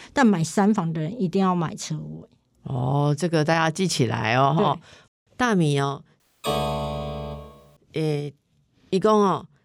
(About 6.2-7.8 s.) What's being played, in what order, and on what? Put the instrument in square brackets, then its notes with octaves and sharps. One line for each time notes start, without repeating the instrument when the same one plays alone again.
[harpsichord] C#2 D3 A3 D5 D6 D#6